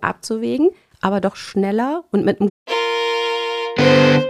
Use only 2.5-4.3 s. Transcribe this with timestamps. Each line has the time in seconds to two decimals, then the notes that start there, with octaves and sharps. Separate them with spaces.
2.68 F4 A#4
3.78 D3 B3 C5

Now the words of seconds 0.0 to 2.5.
abzuwägen, aber doch schneller und mit einem